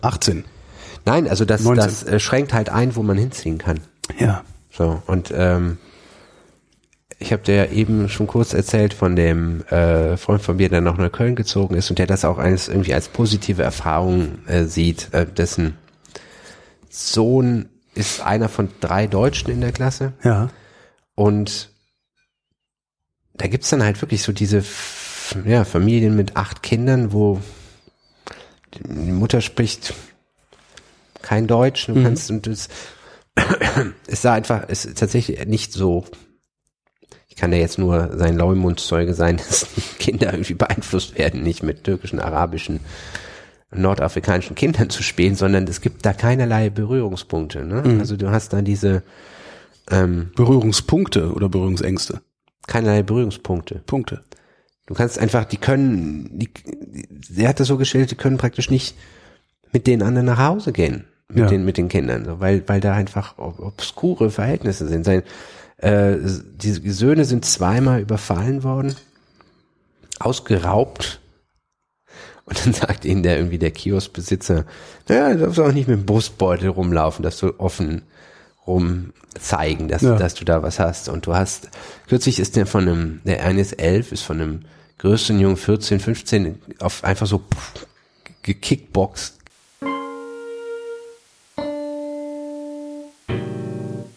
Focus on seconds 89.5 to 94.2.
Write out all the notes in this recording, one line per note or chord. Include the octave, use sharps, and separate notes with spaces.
C#4 A#4 C6
D4
A2 C3 D#3 F#3 G3